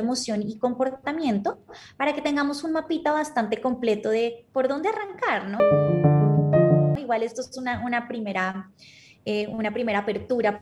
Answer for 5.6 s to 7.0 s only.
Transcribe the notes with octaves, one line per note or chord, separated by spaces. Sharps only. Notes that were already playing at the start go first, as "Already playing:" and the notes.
Already playing: G#3 D5
D3
F3
D3
G#3
D3
F3 D#5
D3